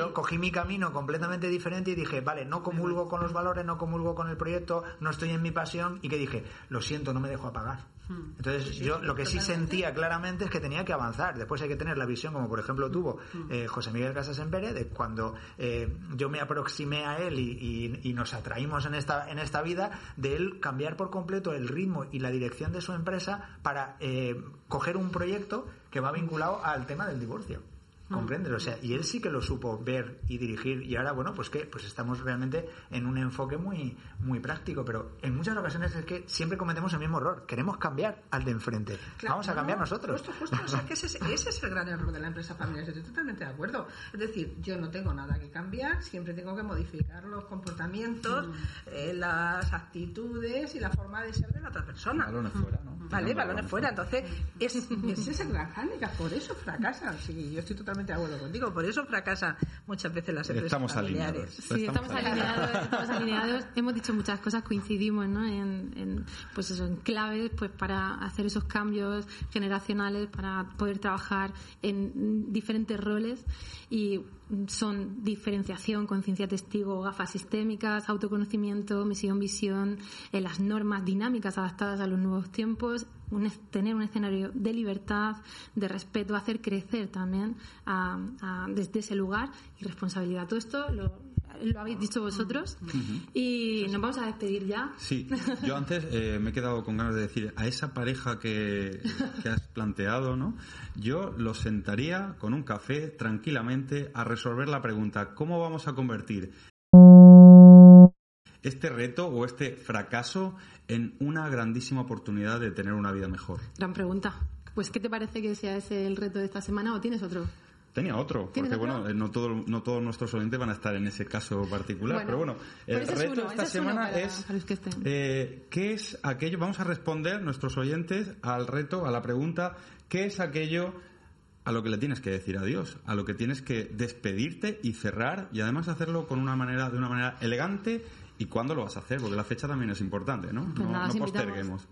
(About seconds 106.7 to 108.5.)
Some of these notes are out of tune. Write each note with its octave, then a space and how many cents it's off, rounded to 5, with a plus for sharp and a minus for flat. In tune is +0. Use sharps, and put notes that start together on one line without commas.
F#3 -45